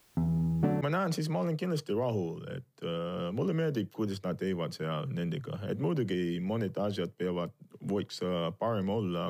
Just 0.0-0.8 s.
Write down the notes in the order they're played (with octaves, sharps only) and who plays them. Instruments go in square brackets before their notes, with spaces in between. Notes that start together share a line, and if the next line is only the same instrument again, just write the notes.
[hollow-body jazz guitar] E2
D3 F#3 A3 D4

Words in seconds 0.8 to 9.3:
ma näen, siis ma olen kindlasti rahul, et äh, mulle meeldib, kuidas nad teevad seal nendega, et muidugi mõned asjad peavad, võiks äh, parem olla,